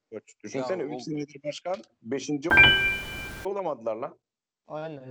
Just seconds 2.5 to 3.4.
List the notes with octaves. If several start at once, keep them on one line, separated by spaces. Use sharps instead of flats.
G6
D7
F#7